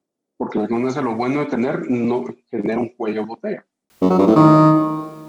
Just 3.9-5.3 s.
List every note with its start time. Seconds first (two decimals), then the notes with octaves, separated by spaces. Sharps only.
4.01 F#2
4.10 F#3
4.18 G2
4.27 A2
4.35 D#3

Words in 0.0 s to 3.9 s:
Porque algunas de lo bueno de tener no genera un cuello de botella.